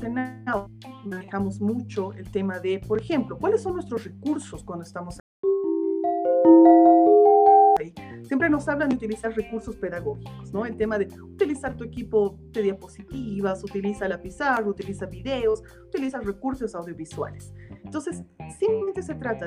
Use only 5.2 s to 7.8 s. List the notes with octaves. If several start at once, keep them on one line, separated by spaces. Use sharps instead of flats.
G4
E4
G4
F5
C5
E4
F5
F5
G#4
G5
G5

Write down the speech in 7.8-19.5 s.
ahí. Siempre nos hablan de utilizar recursos pedagógicos, ¿no? El tema de utilizar tu equipo de diapositivas, utiliza la pizarra, utiliza videos, utiliza recursos audiovisuales. Entonces, simplemente se trata